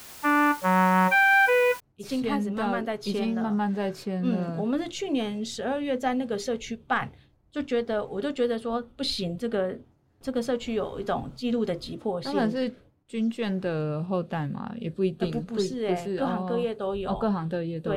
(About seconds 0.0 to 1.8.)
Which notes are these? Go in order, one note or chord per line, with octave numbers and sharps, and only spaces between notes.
D4
F#3
G5
B4